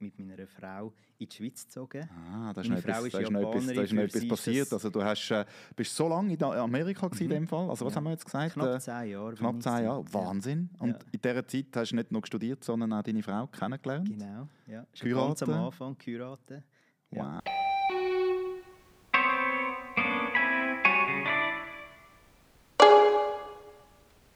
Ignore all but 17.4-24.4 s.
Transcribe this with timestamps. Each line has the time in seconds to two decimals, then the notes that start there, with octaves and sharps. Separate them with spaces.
17.47 G5
17.90 F#4
19.14 B3 C4 C5 C#5
19.97 A#3 B3 C#4 D4
20.35 C4 E4 G#5 B5
20.85 G3 F#4 C#5 G#5
21.08 C#3
21.26 D4 E4 D5
22.80 G#4 D5